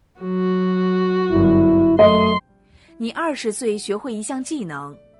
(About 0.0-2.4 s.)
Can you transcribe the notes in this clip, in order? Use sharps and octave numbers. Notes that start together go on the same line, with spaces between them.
F#3 F#4
G1 F#2 E4
F#2 A3 D#5 C6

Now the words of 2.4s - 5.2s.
你二十岁学会一项技能，